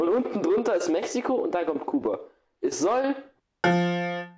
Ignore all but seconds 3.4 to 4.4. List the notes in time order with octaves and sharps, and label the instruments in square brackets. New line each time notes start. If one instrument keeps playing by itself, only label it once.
[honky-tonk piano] F3